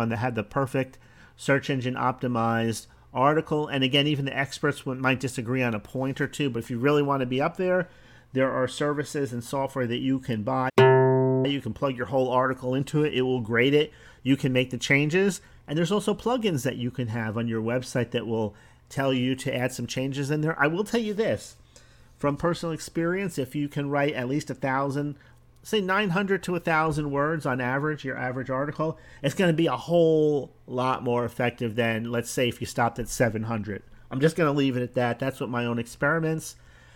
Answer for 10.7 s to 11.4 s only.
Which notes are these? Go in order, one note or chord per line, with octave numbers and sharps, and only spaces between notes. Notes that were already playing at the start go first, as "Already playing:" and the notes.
C3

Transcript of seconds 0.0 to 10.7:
want to have the perfect search engine optimized article. And again, even the experts might disagree on a point or two, but if you really want to be up there, there are services and software that you can buy.